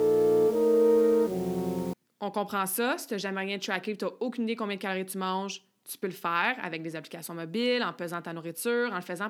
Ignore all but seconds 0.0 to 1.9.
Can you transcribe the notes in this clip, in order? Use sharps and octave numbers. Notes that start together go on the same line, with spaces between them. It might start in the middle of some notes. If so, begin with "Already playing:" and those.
Already playing: A#2 F3 A#3 D#4 A4
A3 D#4 A#4 C#5
F2 C3 F#3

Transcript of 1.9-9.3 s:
on comprend ça. Si tu n'as jamais rien tracké, tu n'as aucune idée combien de calories tu manges, tu peux le faire avec des applications mobiles, en pesant ta nourriture, en le faisant